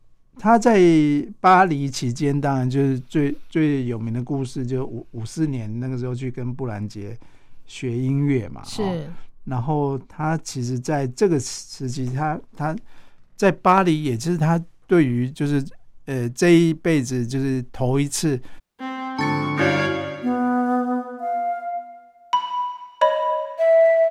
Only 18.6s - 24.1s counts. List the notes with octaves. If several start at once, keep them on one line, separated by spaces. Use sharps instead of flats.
C4
G#2 D3 F3 A5 C#6 A6 C#7
G2 C#4 E4 F#4 C#5 D5 F5 G#6
B3
F5
B5
C#5 D#5 B5
E5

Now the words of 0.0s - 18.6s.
他在巴黎期间，当然就是最最有名的故事，就五五四年那个时候去跟布兰杰学音乐嘛。是。然后他其实在这个时期，他他在巴黎，也就是他对于就是呃这一辈子就是头一次